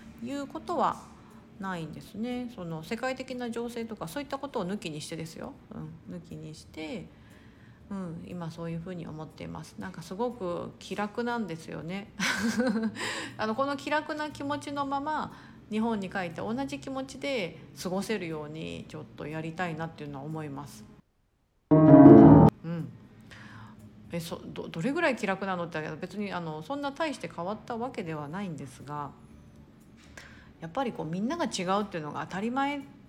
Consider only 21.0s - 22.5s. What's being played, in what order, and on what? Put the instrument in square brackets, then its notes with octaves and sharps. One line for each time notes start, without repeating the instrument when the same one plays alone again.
[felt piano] D#3
C#3
A2
D#1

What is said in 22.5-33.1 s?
うん。えそどどれぐらい気楽なのって別にあのそんな大して変わったわけではないんですがやっぱりこうみんなが違うっていうのが当たり前